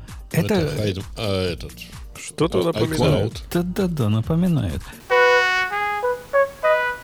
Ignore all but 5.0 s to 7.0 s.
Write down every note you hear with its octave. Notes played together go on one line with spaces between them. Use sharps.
F#4 B4
G#4
B4
C#5
B4 D#5